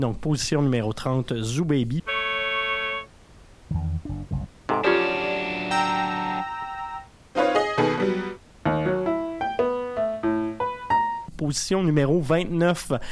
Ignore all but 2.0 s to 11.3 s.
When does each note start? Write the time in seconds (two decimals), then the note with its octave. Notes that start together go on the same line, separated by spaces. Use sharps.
2.07 A3 C#5
3.71 E2 D#3
4.05 F#1 D4
4.31 F#1 C2 C#3
4.69 G#2 C3 D#4 A4 G#5
4.84 F3 F#3 C#4 D4 F4 G4 C#5 D5
5.71 G5 A#5 E6
7.35 C4 D#4 F4 B4 C#5
7.55 G#4 D#5 G#5
7.77 B2 D#3 B3 G#4 A4
7.98 F#3 G3 B3
8.66 D#2
8.85 F#3
9.06 E4
9.41 G5
9.59 B3
9.97 A3
10.23 A2
10.60 B4
10.90 A#5